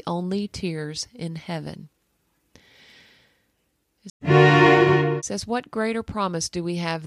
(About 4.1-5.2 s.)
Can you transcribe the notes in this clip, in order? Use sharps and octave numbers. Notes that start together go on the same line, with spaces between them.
D3 F4 F#4 A#4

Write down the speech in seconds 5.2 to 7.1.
says, What greater promise do we have